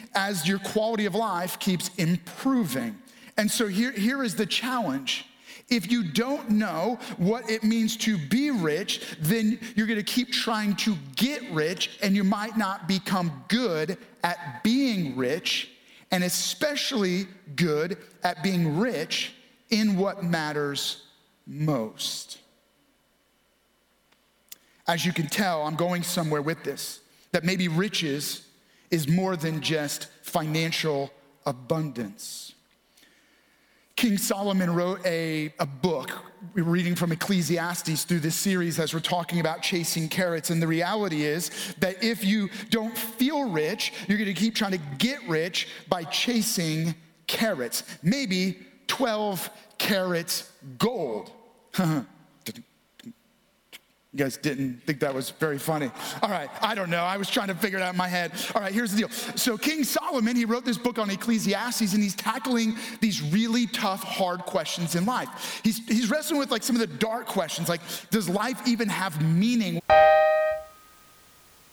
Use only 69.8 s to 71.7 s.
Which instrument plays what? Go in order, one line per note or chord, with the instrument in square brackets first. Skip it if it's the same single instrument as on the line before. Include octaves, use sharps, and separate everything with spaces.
[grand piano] D#5 G5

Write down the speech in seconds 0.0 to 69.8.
as your quality of life keeps improving. And so here, here is the challenge. If you don't know what it means to be rich, then you're gonna keep trying to get rich and you might not become good at being rich, and especially good at being rich in what matters most. As you can tell, I'm going somewhere with this that maybe riches is more than just financial abundance. King Solomon wrote a, a book. We're reading from Ecclesiastes through this series as we're talking about chasing carrots. And the reality is that if you don't feel rich, you're gonna keep trying to get rich by chasing carrots. Maybe 12 carats gold. You guys didn't think that was very funny. All right, I don't know. I was trying to figure it out in my head. All right, here's the deal. So, King Solomon, he wrote this book on Ecclesiastes, and he's tackling these really tough, hard questions in life. He's, he's wrestling with like some of the dark questions, like, does life even have meaning?